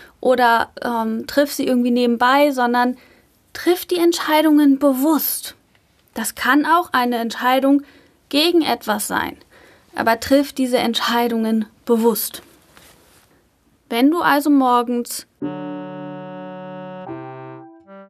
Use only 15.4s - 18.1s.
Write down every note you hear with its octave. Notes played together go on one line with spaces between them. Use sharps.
D3 F#3
C3 E4 G5
G3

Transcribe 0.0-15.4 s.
oder ähm, triff sie irgendwie nebenbei, sondern triff die Entscheidungen bewusst. Das kann auch eine Entscheidung gegen etwas sein, aber triff diese Entscheidungen bewusst. Wenn du also morgens,